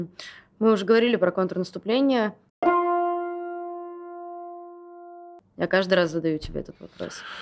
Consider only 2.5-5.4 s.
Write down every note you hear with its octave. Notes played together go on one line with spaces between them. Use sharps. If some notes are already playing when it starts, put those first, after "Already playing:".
F4 F5